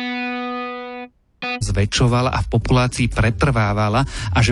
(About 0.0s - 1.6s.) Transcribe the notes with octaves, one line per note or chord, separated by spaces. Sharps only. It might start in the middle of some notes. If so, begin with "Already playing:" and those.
Already playing: B3
B3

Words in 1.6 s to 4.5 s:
zväčšovala a v populácii pretrvávala, až